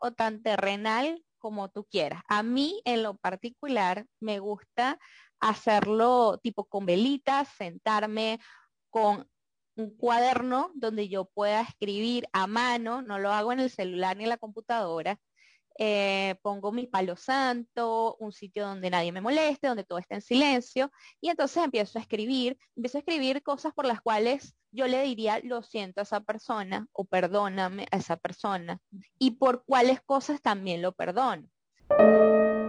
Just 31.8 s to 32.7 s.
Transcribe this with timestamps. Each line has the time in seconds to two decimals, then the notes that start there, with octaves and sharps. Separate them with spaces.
31.91 D5
31.99 A3 D#5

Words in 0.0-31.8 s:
o tan terrenal como tú quieras. A mí en lo particular me gusta hacerlo tipo con velitas, sentarme con un cuaderno donde yo pueda escribir a mano, no lo hago en el celular ni en la computadora. Eh, pongo mi palo santo, un sitio donde nadie me moleste, donde todo esté en silencio, y entonces empiezo a escribir, empiezo a escribir cosas por las cuales yo le diría lo siento a esa persona o perdóname a esa persona y por cuáles cosas también lo perdono.